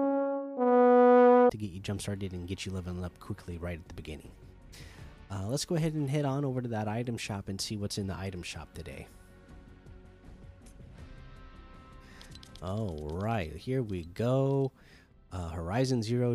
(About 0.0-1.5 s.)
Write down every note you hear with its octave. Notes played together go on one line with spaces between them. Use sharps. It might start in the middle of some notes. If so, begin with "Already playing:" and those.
Already playing: C#4
B3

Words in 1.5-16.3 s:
to get you jump started and get you leveling up quickly right at the beginning. Uh, let's go ahead and head on over to that item shop and see what's in the item shop today. All right, here we go. Uh, Horizon Zero